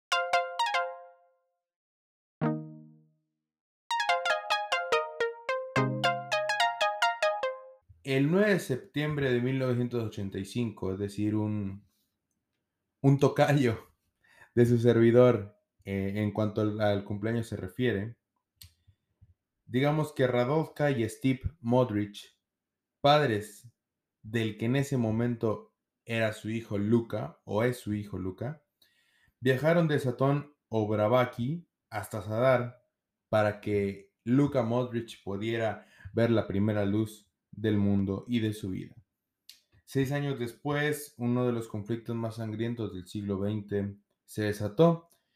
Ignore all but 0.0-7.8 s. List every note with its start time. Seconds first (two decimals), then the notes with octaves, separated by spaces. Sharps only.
0.12 C5 F5
0.33 C5 F5
0.59 A#5
0.66 G#5
0.74 C5 F5
2.41 D#3 A#3 D#4
3.91 A#5
4.00 G#5
4.09 C5 F5
4.25 F5
4.30 D#5 G#5
4.50 D#5 G#5
4.72 C5 F5
4.92 A#4 D#5
5.20 A#4
5.49 C5
5.76 C3 G#3 D#4 C5
6.04 C5 F5
6.32 D#5 G#5
6.49 G#5
6.60 F5 A#5
6.81 D#5 G#5
7.02 F5 A#5
7.22 D#5 G#5
7.43 C5